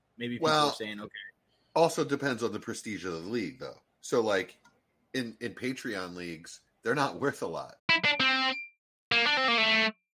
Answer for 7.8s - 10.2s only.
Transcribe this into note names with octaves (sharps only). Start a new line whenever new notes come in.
E4
D4
C4
A#3
D4
C4
A#3
A3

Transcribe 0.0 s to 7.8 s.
Maybe people Well, are saying, okay, Also depends on the prestige of the league, though. So, like in in Patreon leagues, they're not worth a lot.